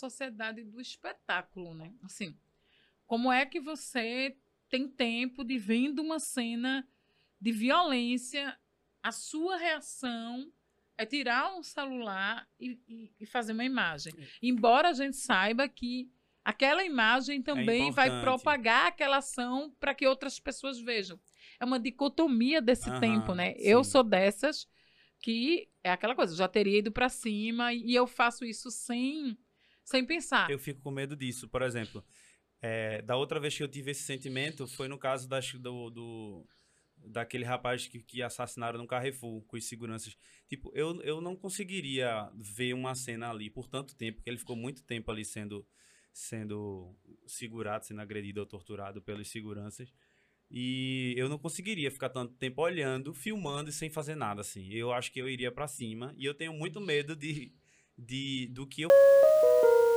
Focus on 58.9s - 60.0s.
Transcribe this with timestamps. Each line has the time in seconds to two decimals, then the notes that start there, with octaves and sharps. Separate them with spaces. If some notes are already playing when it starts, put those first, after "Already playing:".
Already playing: C#5
59.23 D#5
59.43 B4
59.63 A#4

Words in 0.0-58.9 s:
sociedade do espetáculo, né? Assim, como é que você tem tempo de vendo uma cena de violência, a sua reação é tirar um celular e, e- e fazer uma imagem. Embora a gente saiba que aquela imagem também vai importante. propagar aquela ação para que outras pessoas vejam. É uma dicotomia desse Aham, tempo, né? Eu sim. sou dessas que é aquela coisa, eu já teria ido para cima e eu faço isso sem sem pensar. Eu fico com medo disso. Por exemplo, é, da outra vez que eu tive esse sentimento foi no caso das, do, do- daquele rapaz que, que assassinaram no Carrefour com os seguranças. Tipo, eu, eu não conseguiria ver uma cena ali por tanto tempo, porque ele ficou muito tempo ali sendo, sendo segurado, sendo agredido ou torturado pelos seguranças. E eu não conseguiria ficar tanto tempo olhando, filmando e sem fazer nada, assim. Eu acho que eu iria pra cima e eu tenho muito medo de, de, do que eu